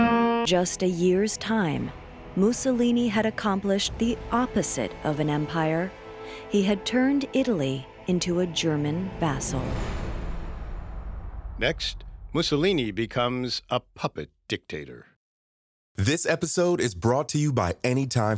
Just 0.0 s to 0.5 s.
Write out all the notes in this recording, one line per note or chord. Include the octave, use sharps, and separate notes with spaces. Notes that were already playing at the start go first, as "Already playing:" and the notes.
Already playing: A#3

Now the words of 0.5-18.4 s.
just a year's time, Mussolini had accomplished the opposite of an empire. He had turned Italy into a German vassal. Next, Mussolini becomes a puppet dictator. This episode is brought to you by Anytime